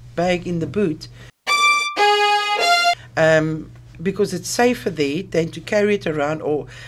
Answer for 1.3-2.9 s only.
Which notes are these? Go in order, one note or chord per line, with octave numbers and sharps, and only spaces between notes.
D6
G#4
F5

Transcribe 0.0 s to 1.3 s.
bag in the boot